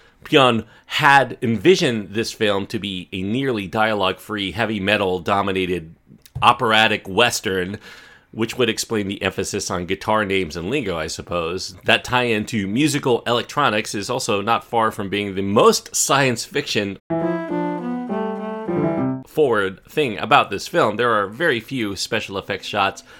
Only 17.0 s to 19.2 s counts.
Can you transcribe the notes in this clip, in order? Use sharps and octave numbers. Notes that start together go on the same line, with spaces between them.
E3
F3 E4
F3 D4
B3
G3 A3
A3
F3 G3
D3
E3
C3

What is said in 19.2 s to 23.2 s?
forward thing about this film. There are very few special effects shots.